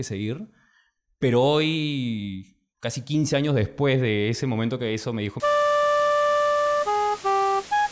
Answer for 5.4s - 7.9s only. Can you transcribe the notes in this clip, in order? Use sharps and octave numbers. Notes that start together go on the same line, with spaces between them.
D5
G#4
G4
G#5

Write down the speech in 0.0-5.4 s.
seguir. Pero hoy, casi 15 años después de ese momento que eso me dijo